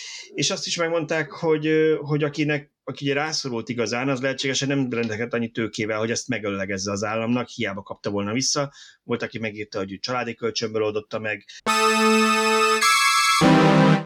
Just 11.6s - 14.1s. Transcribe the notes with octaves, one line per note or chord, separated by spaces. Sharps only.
A3 A4 D#6 E7
C#6 D6 E6 G#6 C7 C#7
D#3 E3 G3 C4